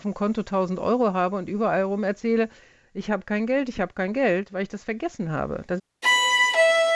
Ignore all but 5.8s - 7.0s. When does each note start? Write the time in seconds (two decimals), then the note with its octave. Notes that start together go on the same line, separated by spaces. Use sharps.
6.04 B5
6.56 E5